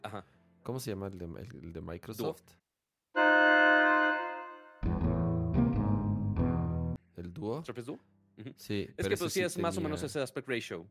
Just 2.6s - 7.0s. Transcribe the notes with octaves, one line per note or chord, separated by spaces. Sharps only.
D#4 F4 C5 F#6
G1 E2
E2 A2
C#2 C3 F#3 A#3
G1 G#2
E2 B2